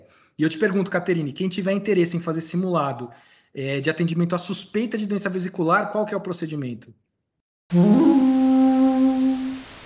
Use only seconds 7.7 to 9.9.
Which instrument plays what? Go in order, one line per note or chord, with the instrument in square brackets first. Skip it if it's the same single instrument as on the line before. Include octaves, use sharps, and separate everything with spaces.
[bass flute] F3
G#3
C4
E4
C#4
C4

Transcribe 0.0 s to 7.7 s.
E eu te pergunto, Caterine, quem tiver interesse em fazer simulado é, de atendimento à suspeita de doença vesicular, qual que é o procedimento?